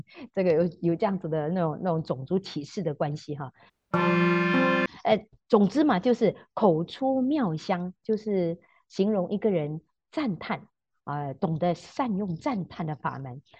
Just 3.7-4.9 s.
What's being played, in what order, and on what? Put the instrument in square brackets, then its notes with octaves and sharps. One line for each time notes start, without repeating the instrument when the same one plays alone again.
[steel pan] F3 [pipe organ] G3 F4
[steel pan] C4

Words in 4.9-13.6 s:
呃，总之嘛，就是口出妙香，就是形容一个人赞叹啊、懂得善用赞叹的法门。